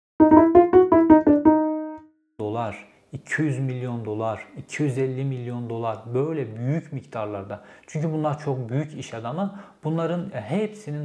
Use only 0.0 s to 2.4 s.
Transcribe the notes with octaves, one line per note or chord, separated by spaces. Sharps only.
D#4
D#4
E4
F4
F#4
E4
D#4
D4
D#4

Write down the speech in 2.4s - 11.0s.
dolar, 200 milyon dolar, 250 milyon dolar böyle büyük miktarlarda. Çünkü bunlar çok büyük iş adamı. Bunların hepsinin